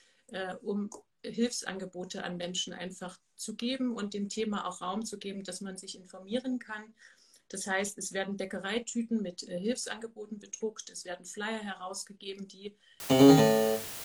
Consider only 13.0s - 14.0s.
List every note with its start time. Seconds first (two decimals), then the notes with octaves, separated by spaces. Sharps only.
13.10 C3
13.19 C#3
13.28 D#3
13.38 A2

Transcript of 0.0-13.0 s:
äh, um Hilfsangebote an Menschen einfach zu geben und dem Thema auch Raum zu geben, dass man sich informieren kann. Das heißt, es werden Bäckereitüten mit äh, Hilfsangeboten bedruckt, es werden Flyer herausgegeben, die